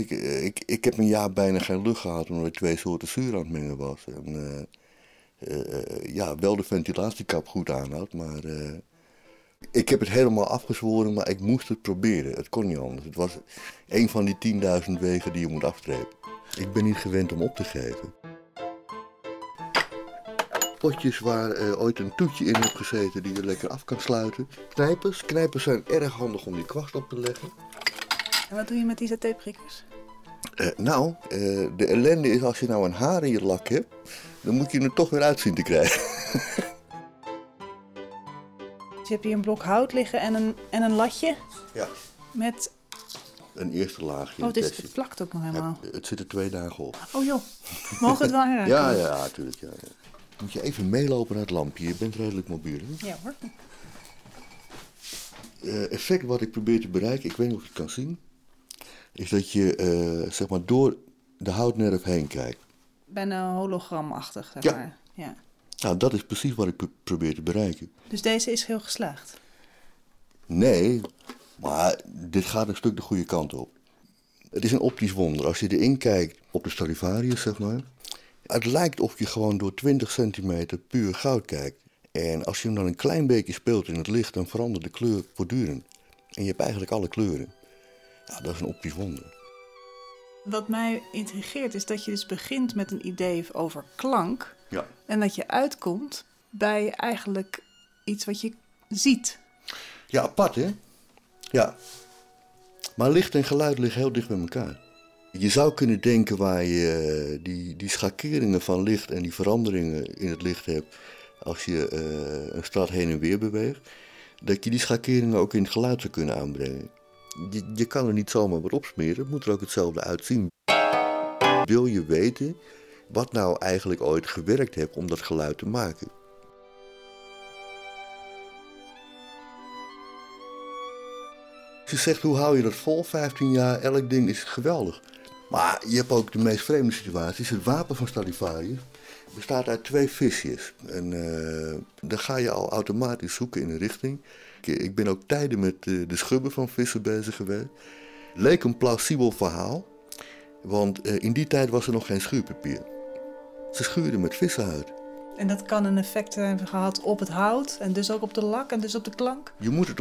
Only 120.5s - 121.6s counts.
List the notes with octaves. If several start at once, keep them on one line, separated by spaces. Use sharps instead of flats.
D#4 G#4 C#5 E5 F5 G5
B3
C3 D4 G4 B4 G#5